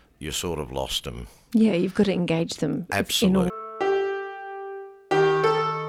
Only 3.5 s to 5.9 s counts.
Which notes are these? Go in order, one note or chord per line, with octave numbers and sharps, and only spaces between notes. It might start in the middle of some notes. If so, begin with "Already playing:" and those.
Already playing: A3
G4
D#3 G4
A4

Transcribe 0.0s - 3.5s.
you sort of lost them. Yeah, you've got to engage them Absolutely.